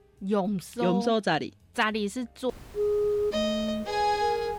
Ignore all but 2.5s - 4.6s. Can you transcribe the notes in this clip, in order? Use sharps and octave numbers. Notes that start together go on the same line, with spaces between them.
G#4
A3 D#5
G#4 B4 G#5
A#4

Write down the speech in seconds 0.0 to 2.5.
永寿永寿咋里。咋里是座？